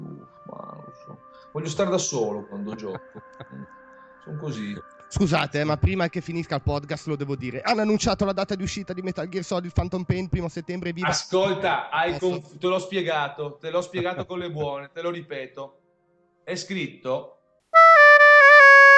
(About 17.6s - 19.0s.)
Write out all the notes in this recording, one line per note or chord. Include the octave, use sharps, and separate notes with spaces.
E5
D5
D5
C#5
D5
C#5